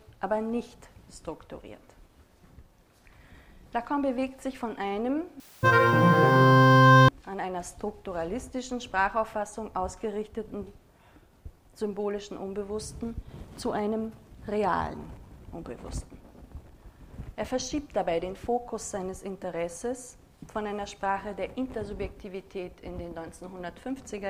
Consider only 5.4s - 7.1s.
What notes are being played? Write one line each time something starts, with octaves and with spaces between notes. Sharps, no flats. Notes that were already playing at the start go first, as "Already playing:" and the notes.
A#2 C5
A#4
C5
D#3
F3
D#3
C3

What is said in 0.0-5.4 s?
aber nicht strukturiert. Lacan bewegt sich von einem